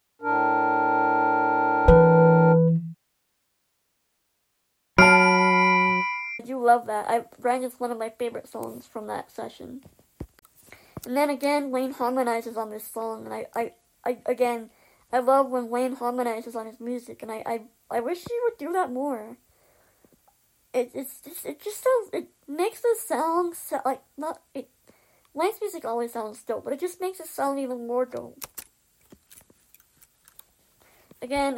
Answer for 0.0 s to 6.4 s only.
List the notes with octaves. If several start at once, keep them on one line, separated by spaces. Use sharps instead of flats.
A2 D4 A#4
E3 B4
F#3 A5 B5 F6 C7 D7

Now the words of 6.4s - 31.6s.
do love that. I Grindin's one of my favorite songs from that session. And then again, Wayne harmonizes on this song, and I, I, I again, I love when Wayne harmonizes on his music, and I, I, I wish he would do that more. It, it's just, it just sounds, it makes the sound sound like not it. Wayne's music always sounds dope, but it just makes it sound even more dope. Again,